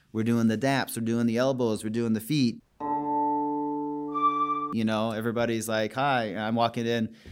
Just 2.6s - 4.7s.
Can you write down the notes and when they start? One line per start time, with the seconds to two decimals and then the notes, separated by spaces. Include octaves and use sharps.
2.80 D3
4.11 D6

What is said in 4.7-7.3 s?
You know, everybody's like, "Hi." I'm walking in.